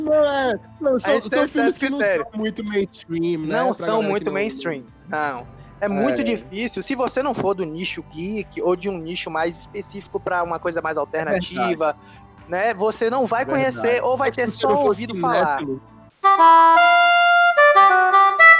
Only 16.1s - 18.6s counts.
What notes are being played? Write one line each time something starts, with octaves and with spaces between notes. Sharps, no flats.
G4
E4
F5
D5
G4
F#4
G4
E5